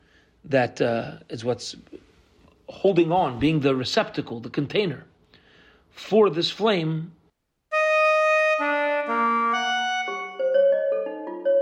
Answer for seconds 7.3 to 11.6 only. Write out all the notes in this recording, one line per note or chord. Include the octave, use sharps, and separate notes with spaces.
D#5
D4
A#3
F#5
G4
C5
C#5
D#5
A4
D#4
F4
C#5